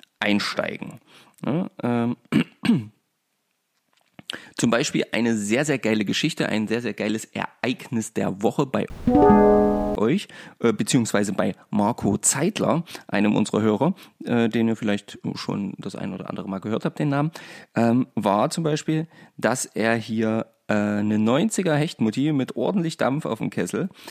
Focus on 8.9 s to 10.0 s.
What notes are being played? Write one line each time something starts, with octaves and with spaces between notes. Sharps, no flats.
B3
D4
G#4
G#3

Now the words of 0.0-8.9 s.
einsteigen. Ja, ähm, zum Beispiel eine sehr, sehr geile Geschichte, ein sehr, sehr geiles Ereignis der Woche bei